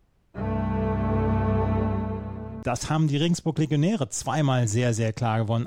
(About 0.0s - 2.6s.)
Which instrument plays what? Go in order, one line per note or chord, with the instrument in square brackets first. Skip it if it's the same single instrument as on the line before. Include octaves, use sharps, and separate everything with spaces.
[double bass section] C2 G2 A3